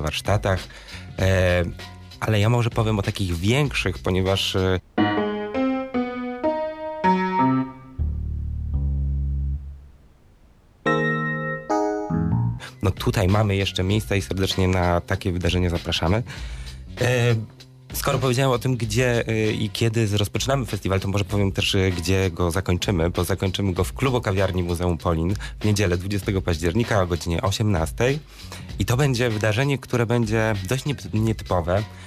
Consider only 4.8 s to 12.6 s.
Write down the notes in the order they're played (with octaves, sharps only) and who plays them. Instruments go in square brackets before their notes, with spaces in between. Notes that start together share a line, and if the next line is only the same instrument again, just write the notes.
[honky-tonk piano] G#2
G#3
C4
B3
D#4
F#3
C3
[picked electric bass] D1
C#2
[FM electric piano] D#3 A#3 G#4 C5 E6 A#6
D#4 G#4 F#5
E2 G#2
A#1